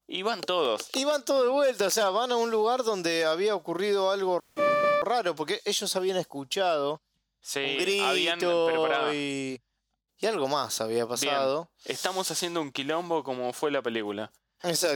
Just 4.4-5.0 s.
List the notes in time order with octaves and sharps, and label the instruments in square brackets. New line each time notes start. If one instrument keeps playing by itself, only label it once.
[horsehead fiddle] D5